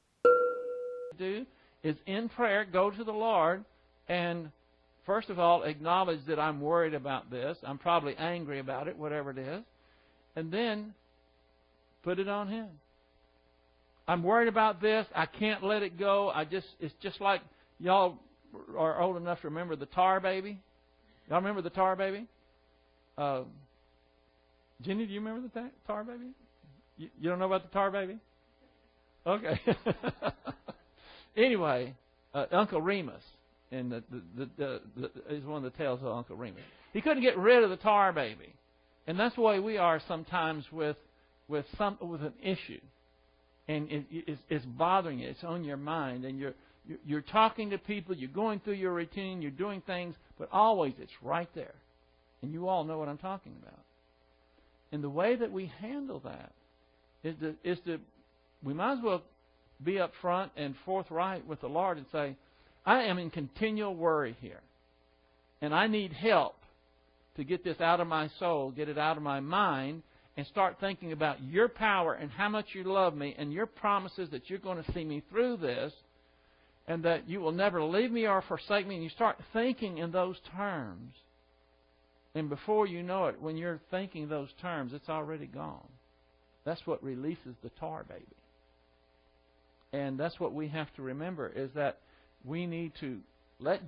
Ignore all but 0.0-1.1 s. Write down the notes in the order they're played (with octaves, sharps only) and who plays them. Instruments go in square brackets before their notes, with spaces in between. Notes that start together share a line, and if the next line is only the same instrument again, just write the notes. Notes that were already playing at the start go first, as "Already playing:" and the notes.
[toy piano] B4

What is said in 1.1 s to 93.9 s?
do is in prayer, go to the Lord and first of all acknowledge that I'm worried about this. I'm probably angry about it, whatever it is. And then put it on Him. I'm worried about this. I can't let it go. I just it's just like y'all are old enough to remember the tar baby. Y'all remember the tar baby? Uh, Jenny, do you remember the tar baby? You, you don't know about the tar baby? Okay. Anyway, uh, Uncle Remus, and the, the, the, the, is one of the tales of Uncle Remus. He couldn't get rid of the tar baby, and that's the way we are sometimes with with some with an issue, and it, it's, it's bothering you. It's on your mind, and you're you're talking to people, you're going through your routine, you're doing things, but always it's right there, and you all know what I'm talking about. And the way that we handle that is to is to we might as well be up front and forthright with the Lord and say, I am in continual worry here. And I need help to get this out of my soul, get it out of my mind, and start thinking about your power and how much you love me and your promises that you're going to see me through this and that you will never leave me or forsake me. And you start thinking in those terms. And before you know it, when you're thinking those terms, it's already gone. That's what releases the tar baby. And that's what we have to remember is that we need to let